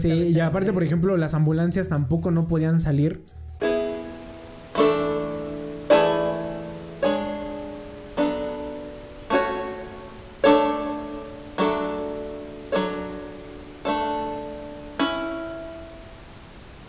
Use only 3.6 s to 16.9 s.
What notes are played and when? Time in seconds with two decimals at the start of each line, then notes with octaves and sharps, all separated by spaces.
3.61 B3 E4 G#4
4.75 E3 A3 D4 A4
5.90 E3 A3 E4 G#4 D5
7.03 G#3 D4 G#4 C#5
8.17 F#3 B3 D4 A4
9.30 A3 C#4 F#4 C#5
10.44 A3 D4 A4 C#5
11.58 F#3 A3 D4 A4
12.72 F#3 A3 D4 A4 C#5
13.85 A3 D4 A4
14.99 C#4 E4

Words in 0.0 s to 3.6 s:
Sí, y aparte, verga". por ejemplo, las ambulancias tampoco no podían salir.